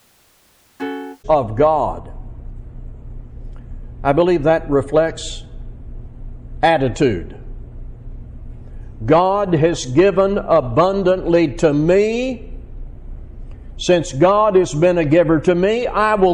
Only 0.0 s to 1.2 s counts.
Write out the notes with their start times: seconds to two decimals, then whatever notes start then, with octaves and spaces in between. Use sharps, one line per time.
0.80 C#4 F#4 A4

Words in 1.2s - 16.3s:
of God. I believe that reflects attitude. God has given abundantly to me. Since God has been a giver to me, I will